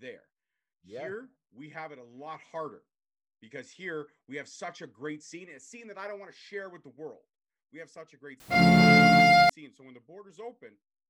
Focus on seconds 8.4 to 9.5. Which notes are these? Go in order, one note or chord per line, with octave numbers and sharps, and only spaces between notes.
D2 C#3 F3 A3 F5